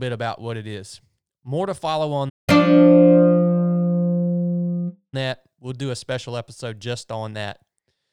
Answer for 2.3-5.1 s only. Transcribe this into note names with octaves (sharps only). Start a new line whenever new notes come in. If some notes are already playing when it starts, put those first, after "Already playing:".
F3 D4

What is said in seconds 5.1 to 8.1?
that. We'll do a special episode just on that